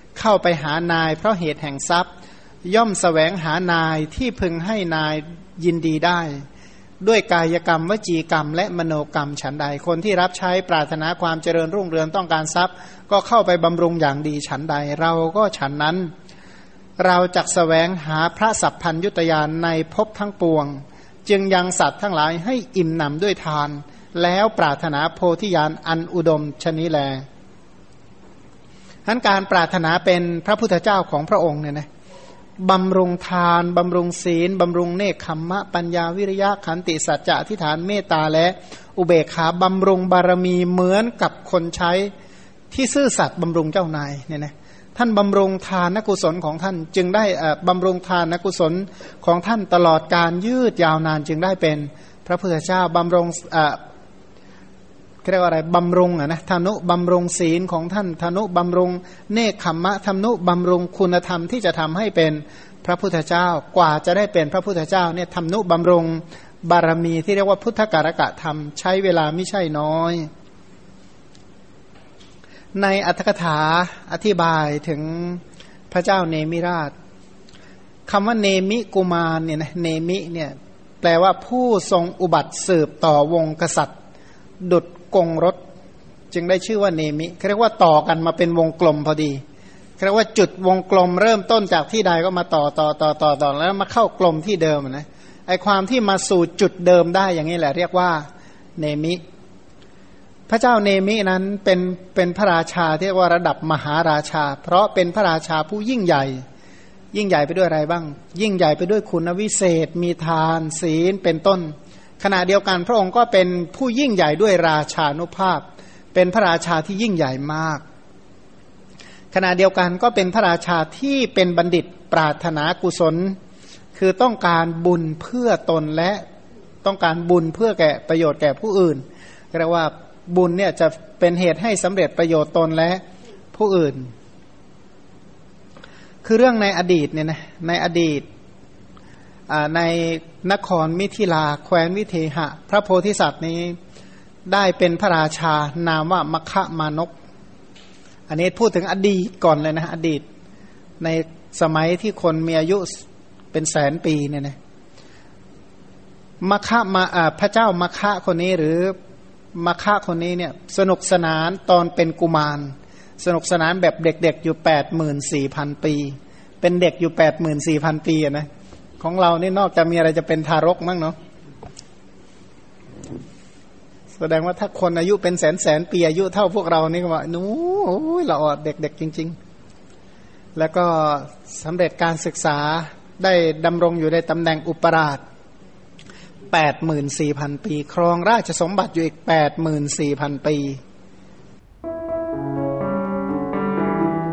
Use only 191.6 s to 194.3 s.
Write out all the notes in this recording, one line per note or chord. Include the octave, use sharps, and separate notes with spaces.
E4
E4
C#3
C#4
G3
C#4
D3
G3
E3
E3